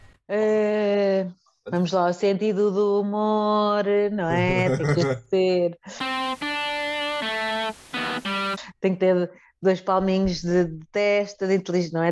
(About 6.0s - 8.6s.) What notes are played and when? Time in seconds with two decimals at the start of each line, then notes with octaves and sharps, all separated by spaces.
6.01 C4
6.42 D4
7.22 A3
7.94 D#2 B3
8.26 G3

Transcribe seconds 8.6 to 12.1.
tem que ter dois palminhos de, de testa, de inteligência, não é?